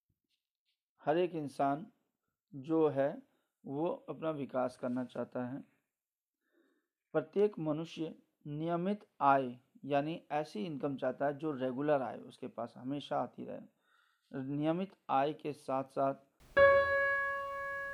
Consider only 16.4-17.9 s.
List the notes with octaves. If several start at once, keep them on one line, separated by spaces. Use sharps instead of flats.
C#5